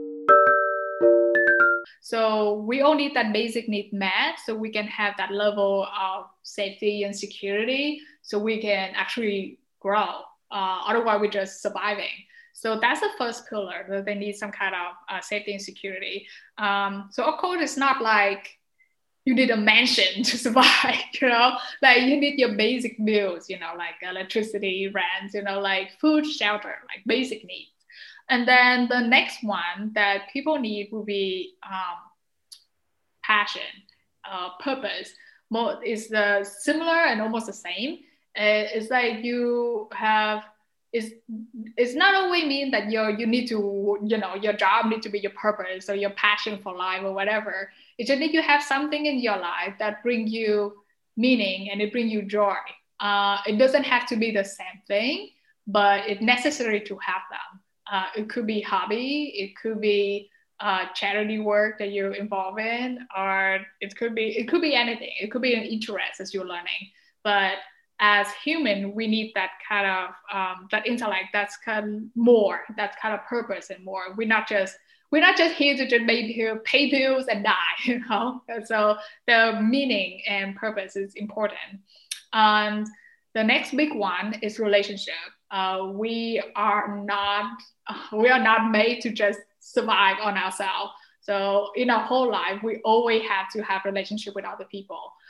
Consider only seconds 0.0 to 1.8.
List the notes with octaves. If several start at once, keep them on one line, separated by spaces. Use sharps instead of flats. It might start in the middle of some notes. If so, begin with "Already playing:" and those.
Already playing: D4 A#4
G4 A#4 D5 E6 G6
E6 G6
F4 A#4 D5
A6
G6
F6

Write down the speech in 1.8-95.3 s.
So we all need that basic need met so we can have that level of safety and security so we can actually grow. Uh, otherwise, we're just surviving. So that's the first pillar that they need some kind of uh, safety and security. Um, so of course, it's not like you need a mansion to survive, you know, like you need your basic bills, you know, like electricity, rent, you know, like food, shelter, like basic needs. And then the next one that people need will be um, passion, uh, purpose. More is the similar and almost the same. Uh, it's like you have it's it's not only mean that you you need to you know your job need to be your purpose or your passion for life or whatever it's just that you have something in your life that bring you meaning and it bring you joy. Uh, it doesn't have to be the same thing but it's necessary to have them. Uh, it could be hobby it could be uh, charity work that you're involved in or it could be it could be anything. It could be an interest as you're learning. But as human, we need that kind of um, that intellect, that's kind of more, that kind of purpose and more. We're not just we're not just here to just maybe pay bills and die, you know. So the meaning and purpose is important. And the next big one is relationship. Uh, we are not we are not made to just survive on ourselves. So in our whole life, we always have to have relationship with other people.